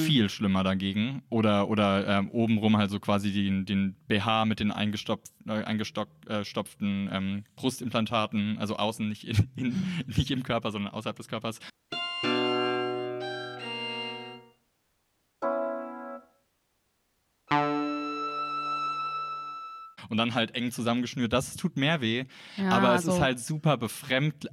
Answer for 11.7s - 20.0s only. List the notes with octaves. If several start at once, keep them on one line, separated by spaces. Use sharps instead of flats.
F5 C6 F6
B2 D4 F5
G5
A#3 F6
B3 C#4 E4 C5
D3 E6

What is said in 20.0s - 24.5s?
Und dann halt eng zusammengeschnürt. Das tut mehr weh. Ja, aber es so. ist halt super befremd.